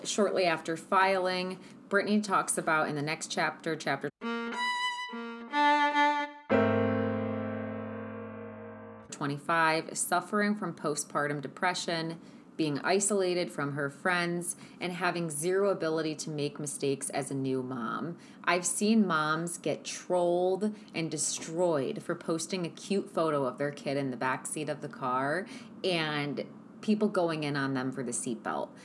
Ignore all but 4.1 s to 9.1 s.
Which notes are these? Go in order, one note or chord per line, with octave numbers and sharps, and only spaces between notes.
A#3
B5
A#3
D4
D4
G#1 A3 C4 A#4 E5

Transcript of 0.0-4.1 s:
shortly after filing, Britney talks about in the next chapter, chapter